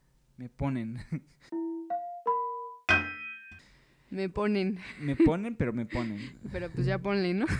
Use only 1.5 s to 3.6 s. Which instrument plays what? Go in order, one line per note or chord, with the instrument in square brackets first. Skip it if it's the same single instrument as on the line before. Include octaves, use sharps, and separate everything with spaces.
[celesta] E4
F5
A#4 B5
[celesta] E6 B6 [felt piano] G6 D#7